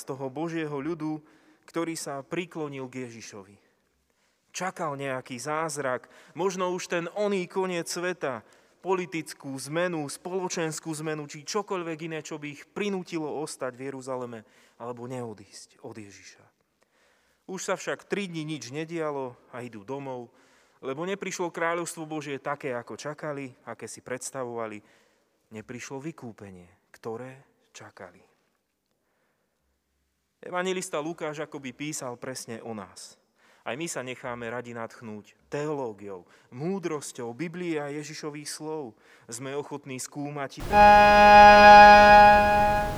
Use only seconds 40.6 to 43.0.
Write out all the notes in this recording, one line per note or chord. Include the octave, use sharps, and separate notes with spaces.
G#3 G#5